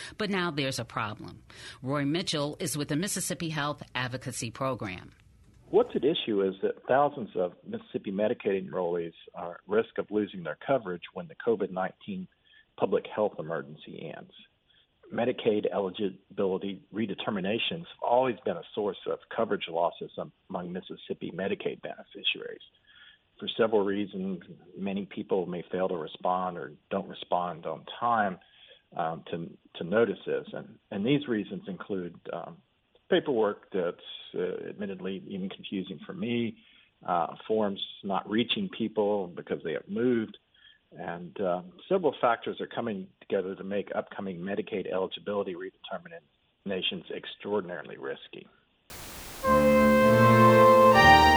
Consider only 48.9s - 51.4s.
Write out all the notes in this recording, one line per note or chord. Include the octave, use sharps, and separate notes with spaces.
D2 C5
A#2 A3
D#2 G4 D5 G5 A#5